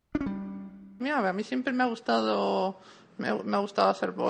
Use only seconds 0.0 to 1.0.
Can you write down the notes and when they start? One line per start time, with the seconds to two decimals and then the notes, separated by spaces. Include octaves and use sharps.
0.15 D4
0.21 C#4
0.26 G3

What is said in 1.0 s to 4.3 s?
mira, a mí siempre me ha gustado, me, me ha gustado hacer porno.